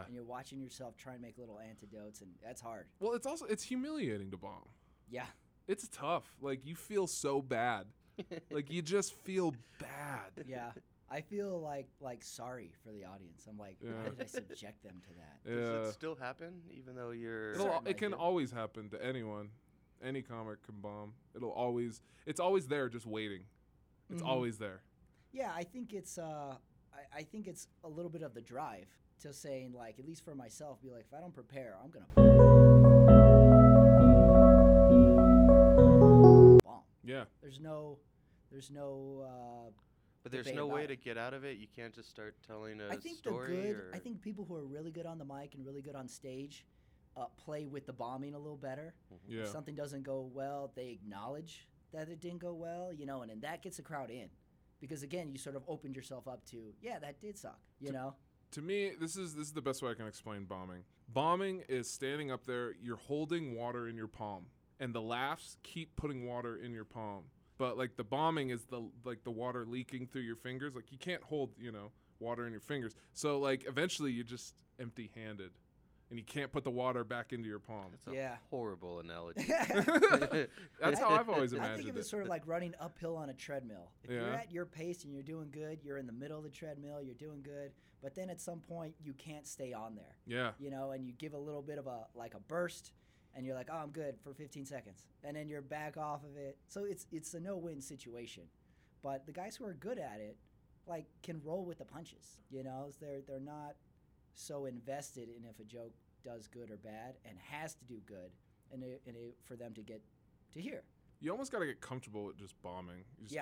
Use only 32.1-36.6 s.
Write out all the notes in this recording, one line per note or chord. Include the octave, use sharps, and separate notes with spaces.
B1 B2 G#3 B3 C#5
B4
C#5
B1 B2 G#3 B3 E5
E5
C#5
G#1 F#2 F#3 B3 E5
C#5
E5
C#5
C#5
G#1 F#2 F#3 B3
E5
C#5
E2 B2 B3 B4
G#4
F#4